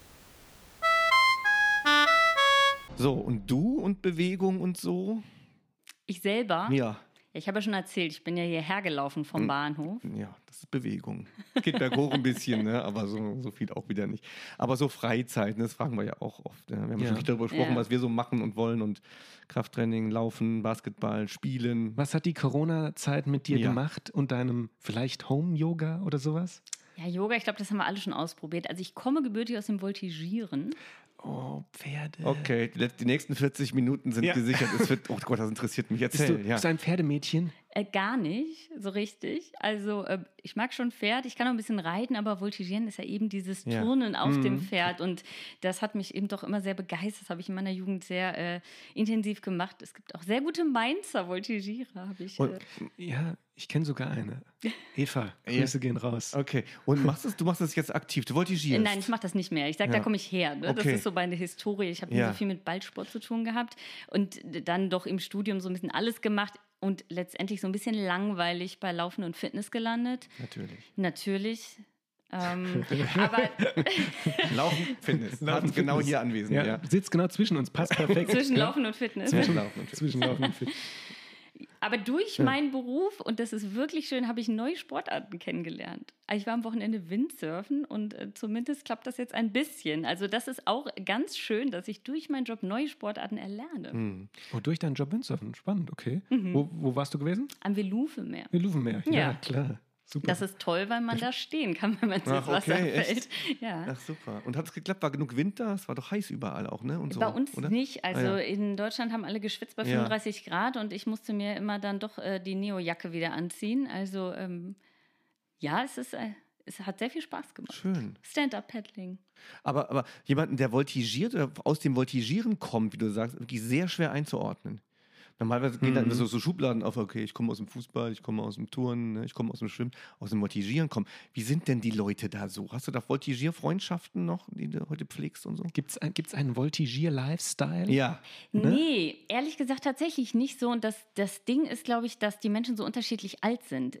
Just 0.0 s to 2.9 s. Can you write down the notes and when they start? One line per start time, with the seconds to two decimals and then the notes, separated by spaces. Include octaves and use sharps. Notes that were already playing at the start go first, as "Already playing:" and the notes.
0.83 E5
1.11 C6
1.45 G#5
1.85 D4
2.07 E5
2.37 C#5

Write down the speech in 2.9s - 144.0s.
So, und du und Bewegung und so? Ich selber, Ja. Ja, ich habe ja schon erzählt, ich bin ja hierher gelaufen vom Bahnhof. Ja, das ist Bewegung. Geht berghoch ein bisschen, ne? aber so, so viel auch wieder nicht. Aber so Freizeit, ne? das fragen wir ja auch oft. Ne? Wir haben Ja. schon viel darüber gesprochen, Ja. was wir so machen und wollen und Krafttraining, Laufen, Basketball, Spielen. Was hat die Corona-Zeit mit dir Ja. gemacht und deinem vielleicht Home-Yoga oder sowas? Ja, Yoga, ich glaube, das haben wir alle schon ausprobiert. Also ich komme gebürtig aus dem Voltigieren. Oh, Pferde. Okay, die, nächsten 40 Minuten sind Ja. gesichert. Es wird, oh Gott, das interessiert mich. Bist du, Erzähl. ja. bist du ein Pferdemädchen? Äh, gar nicht, so richtig. Also äh, ich mag schon Pferd, ich kann auch ein bisschen reiten, aber Voltigieren ist ja eben dieses Ja. Turnen auf Mhm. dem Pferd und das hat mich eben doch immer sehr begeistert. Das habe ich in meiner Jugend sehr äh, intensiv gemacht. Es gibt auch sehr gute Mainzer Voltigierer, habe ich. Und- Äh, Ja, ich kenne sogar eine. Eva, Grüße gehen raus. Okay, und machst es, du machst es jetzt aktiv. Du voltigierst. Nein, ich mache das nicht mehr. Ich sage, Ja. da komme ich her. Ne? Das Okay. ist so meine Historie. Ich habe nie Ja. so viel mit Ballsport zu tun gehabt und dann doch im Studium so ein bisschen alles gemacht und letztendlich so ein bisschen langweilig bei Laufen und Fitness gelandet. Natürlich. Natürlich. Ähm, aber Laufen, Fitness. Laufen genau Fitness. hier anwesend. Ja, Ja. sitzt genau zwischen uns, passt perfekt. zwischen Ja. Laufen und Fitness. Zwischen Laufen und Fitness. Zwischen Laufen und Fitness. Aber durch meinen Beruf, und das ist wirklich schön, habe ich neue Sportarten kennengelernt. Ich war am Wochenende Windsurfen und äh, zumindest klappt das jetzt ein bisschen. Also das ist auch ganz schön, dass ich durch meinen Job neue Sportarten erlerne. Oh, durch deinen Job Windsurfen. Spannend, okay. Mhm. Wo, wo warst du gewesen? Am Veluwemeer. In Luvenmeer. Ja, Ja. klar. Super. Das ist toll, weil man da stehen kann, wenn man ins Ach, Wasser okay, fällt. Ja. Ach super. Und hat es geklappt? War genug Winter? Es war doch heiß überall auch, ne? Und so, Bei uns oder? nicht. Also Ah, ja. in Deutschland haben alle geschwitzt bei Ja. 35 Grad und ich musste mir immer dann doch äh, die Neojacke wieder anziehen. Also ähm, ja, es ist, äh, es hat sehr viel Spaß gemacht. Schön. Stand-up-Paddling. Aber, aber jemanden, der voltigiert oder aus dem Voltigieren kommt, wie du sagst, wirklich sehr schwer einzuordnen. Normalerweise gehen Mhm. dann so, so Schubladen auf, okay, ich komme aus dem Fußball, ich komme aus dem Turnen, ne, ich komme aus dem Schwimmen, aus dem Voltigieren kommen. Wie sind denn die Leute da so? Hast du da Voltigierfreundschaften noch, die du heute pflegst und so? Gibt es ein, gibt's einen Voltigier-Lifestyle? Ja. Ne? Nee, ehrlich gesagt tatsächlich nicht so. Und das, das Ding ist, glaube ich, dass die Menschen so unterschiedlich alt sind.